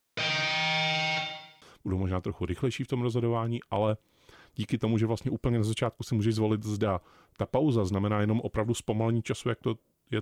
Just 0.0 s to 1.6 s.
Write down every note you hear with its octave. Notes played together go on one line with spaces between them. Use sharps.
D#5 G5